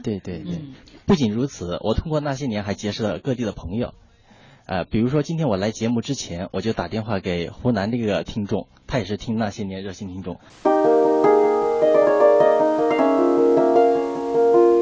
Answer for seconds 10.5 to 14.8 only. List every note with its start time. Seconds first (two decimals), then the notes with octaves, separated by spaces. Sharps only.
10.65 D#4 G4
10.84 A#3
11.04 D#4
11.24 A#3 G#4
11.43 A#3
11.62 A#3
11.82 D#4 D#5
11.94 D5
12.02 A#3
12.07 C#5
12.20 A#3 D5
12.40 A#3 D#5
12.60 D#4
12.78 A#3
12.90 F5
12.98 C#4 E5
13.18 F4
13.37 A#3
13.57 A#3 E5
13.75 A#3 F5
13.95 C#4
14.15 C#4
14.34 A#3
14.54 F4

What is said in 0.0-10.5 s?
对对对，嗯不仅如此，我通过那些年还结识了各地的朋友。呃，比如说今天我来节目之前，我就打电话给湖南这个听众，他也是听那些年热心听众。